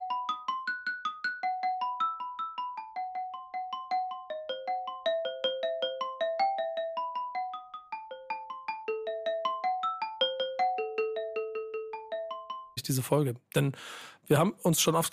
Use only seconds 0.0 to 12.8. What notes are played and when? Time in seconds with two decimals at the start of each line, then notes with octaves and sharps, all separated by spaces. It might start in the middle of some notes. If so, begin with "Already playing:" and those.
Already playing: F#5
0.10 B5
0.29 D#6
0.48 C6
0.67 F#6
0.87 F#6
1.05 D#6
1.24 F#6
1.43 F#5
1.63 F#5
1.81 B5
2.00 E6
2.20 B5
2.39 E6
2.58 B5
2.77 A5
2.96 F#5
3.15 F#5
3.34 C6
3.54 F#5
3.73 C6
3.91 F#5
4.11 C6
4.30 D#5
4.49 C5
4.68 F#5
4.87 C6
5.06 E5
5.25 C5
5.44 C5
5.63 E5
5.82 C5
6.01 C6
6.21 E5
6.40 G5
6.58 E5
6.77 E5
6.97 B5
7.16 B5
7.35 F#5
7.54 D#6
7.74 D#6
7.92 A5
8.11 C5
8.30 A5
8.50 C6
8.68 A5
8.88 A4
9.07 E5
9.26 E5
9.45 C6
9.64 F#5
9.83 E6
10.02 A5
10.21 C5
10.40 C5
10.59 F#5
10.78 A4
10.98 A4
11.16 E5
11.36 A4
11.55 A4
11.74 A4
11.93 A5
12.12 E5
12.31 C6
12.50 C6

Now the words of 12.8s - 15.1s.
ich diese Folge. Denn wir haben uns schon oft